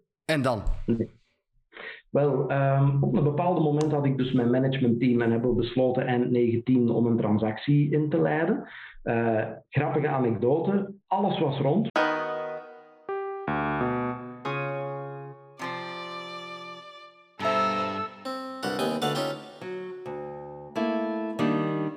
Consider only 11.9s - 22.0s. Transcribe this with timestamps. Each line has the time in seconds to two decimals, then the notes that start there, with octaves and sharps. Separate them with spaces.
11.96 D#3 B3 F#4 B4 D#5
13.09 G4
13.47 D2
13.81 B2
14.45 C#3 F4 C#5 G#5 D#6
15.59 C3 F3 C5 D5
17.40 G2 B2 A4 C5 E5 A#5 E6
18.25 C4
18.63 C2 G2 G3 F#4 G4 F#5
18.79 D#2 C3 B3 G5 G#5 D#6
19.02 D2 A3 B4 D5 F5 F#5
19.15 C#4 D#4 F4 G4 E5 G5
19.61 F#3
20.06 D2
20.76 A3 A#3 E4
21.39 D#3 G3 A#3 D4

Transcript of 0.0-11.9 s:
En dan? Wel, um, op een bepaald moment had ik dus mijn managementteam en hebben we besloten eind 19 om een transactie in te leiden. Uh, grappige anekdote, alles was rond.